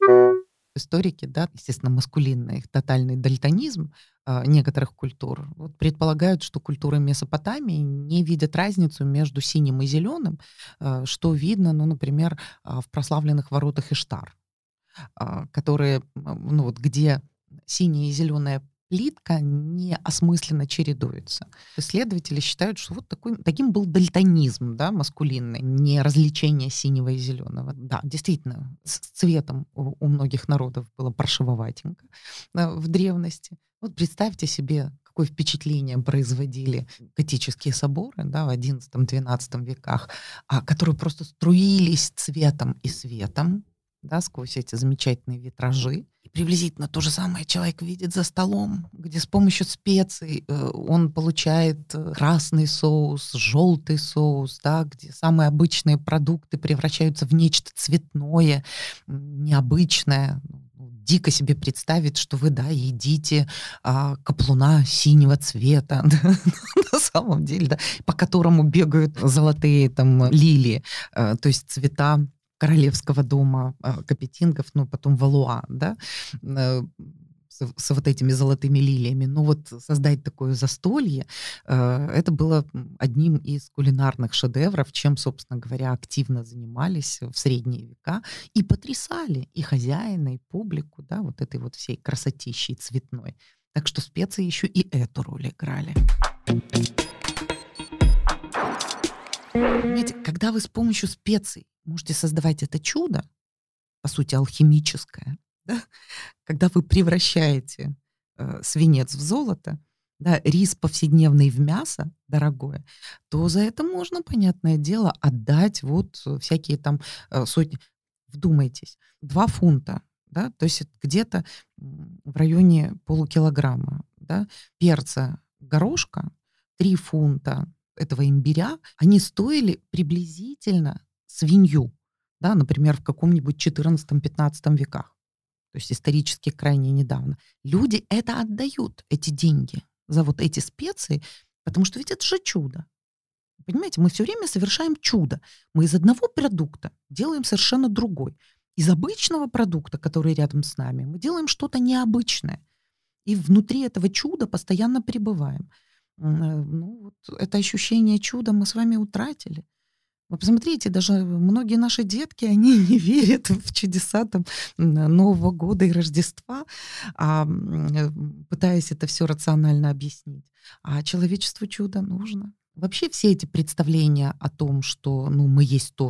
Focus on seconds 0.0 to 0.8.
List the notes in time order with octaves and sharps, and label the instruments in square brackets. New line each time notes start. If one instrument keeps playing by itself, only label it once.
[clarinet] G4
[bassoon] B2 [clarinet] F#4